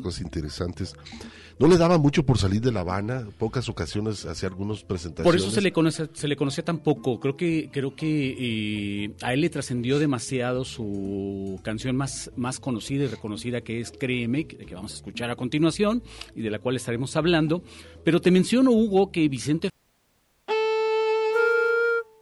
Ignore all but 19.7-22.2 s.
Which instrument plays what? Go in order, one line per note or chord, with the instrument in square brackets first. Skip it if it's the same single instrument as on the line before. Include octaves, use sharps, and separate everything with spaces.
[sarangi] A4
[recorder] A#4